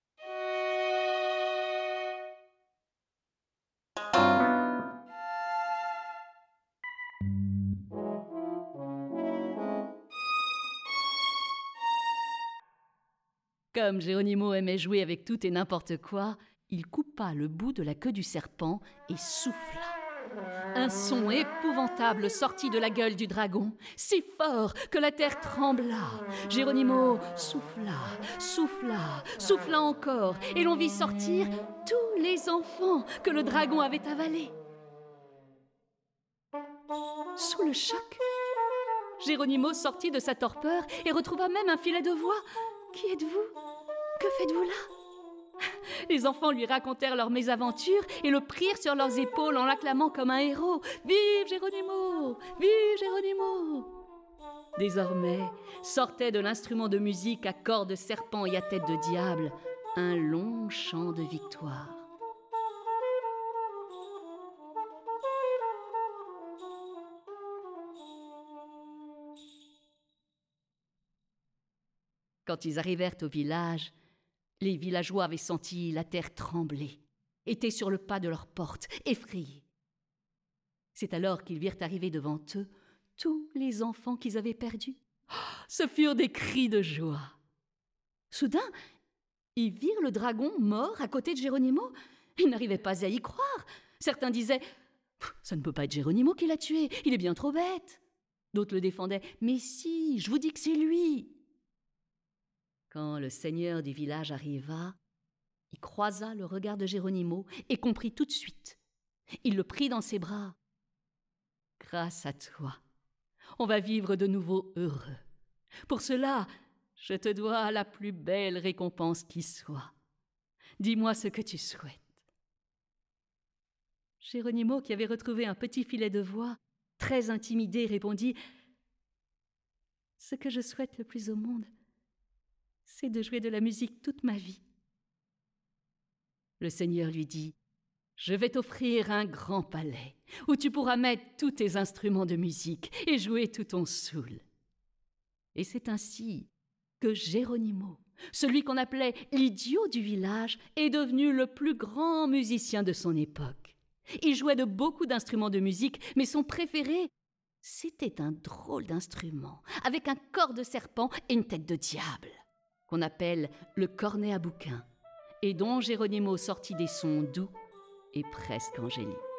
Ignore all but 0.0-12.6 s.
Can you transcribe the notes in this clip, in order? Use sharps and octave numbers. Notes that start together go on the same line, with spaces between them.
F#4 D#5
G#3
G2 E3 F#3 C4 F4
B3 D4 D#4
F5 A5
B5
G2
E3 F#3 G#3
F3 E4 F4
C#3 C#4
F#3 A#3 C#4 D#4 E4
G#3 A3 C4 C#4 D#4 E4
D#6
C#6
A#5